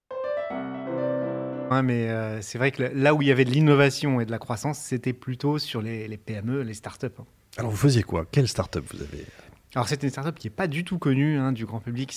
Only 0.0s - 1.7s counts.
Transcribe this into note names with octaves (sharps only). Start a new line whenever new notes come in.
C5
D5
E5
C2 F#5
E5
C3 E3 C5
D5
C2 E4
D4